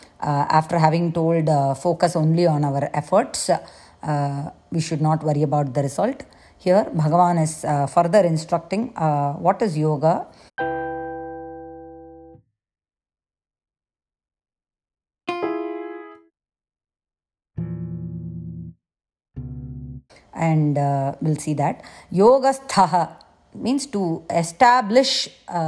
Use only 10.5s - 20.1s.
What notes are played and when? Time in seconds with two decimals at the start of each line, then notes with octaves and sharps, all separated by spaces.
10.58 C#2 E4 B4 G5 G6
15.29 F4
15.42 E4 G#4
17.57 E2 A#2 E3 F3
19.36 C#2 B2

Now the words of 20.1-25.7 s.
and uh, we'll see that. Yoga sthaha means to establish